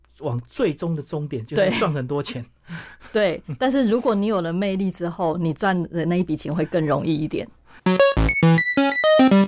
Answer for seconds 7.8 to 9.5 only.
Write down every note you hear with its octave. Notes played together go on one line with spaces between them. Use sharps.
F#3
C#5
A1
C#7
E3
B6
C#4
B6
D#5
C4
G3